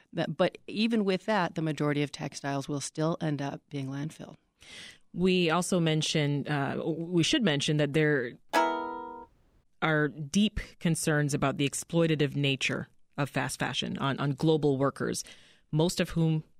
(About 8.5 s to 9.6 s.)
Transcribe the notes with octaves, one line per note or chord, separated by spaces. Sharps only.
G#3 B3 E4 A#4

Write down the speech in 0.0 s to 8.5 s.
But even with that, the majority of textiles will still end up being landfill. We also mentioned, uh, we should mention that there